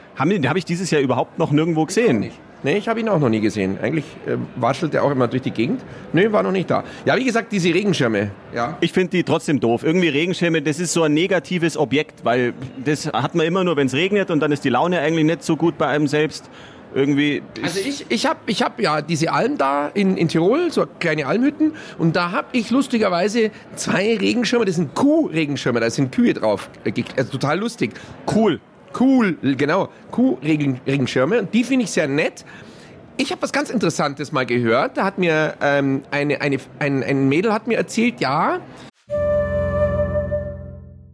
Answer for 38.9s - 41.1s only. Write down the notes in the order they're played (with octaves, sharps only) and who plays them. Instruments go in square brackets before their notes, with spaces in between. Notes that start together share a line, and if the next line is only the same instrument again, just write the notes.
[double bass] C2 F2 [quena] D5